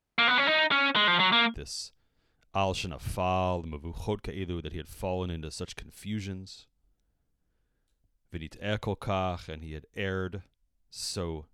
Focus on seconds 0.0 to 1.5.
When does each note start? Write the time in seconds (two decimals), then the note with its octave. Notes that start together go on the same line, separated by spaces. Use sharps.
0.19 A#3
0.28 B3
0.38 C#4
0.47 D#4
0.71 C#4
0.96 G#3
1.08 F3
1.20 F#3
1.32 A#3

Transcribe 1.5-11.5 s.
this al shenafal mavuchot ka'ilu that he had fallen into such confusions. Vinit erkolkach, and he had erred so